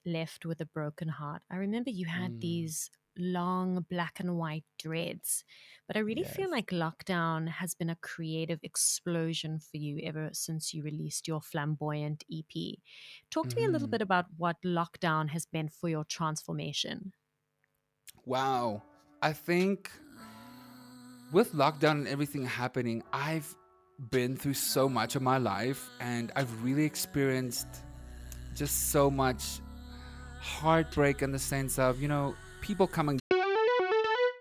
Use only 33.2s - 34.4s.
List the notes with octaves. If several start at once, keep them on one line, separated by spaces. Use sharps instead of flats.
F#4
G4
A4
B4
F#4
A4
A4
B4